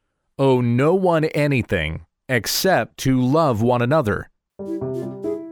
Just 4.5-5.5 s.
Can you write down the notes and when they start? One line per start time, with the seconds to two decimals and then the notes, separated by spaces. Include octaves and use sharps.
4.59 G3
4.67 E4
4.81 C3
4.95 F4
5.02 G3
5.24 E4 G#4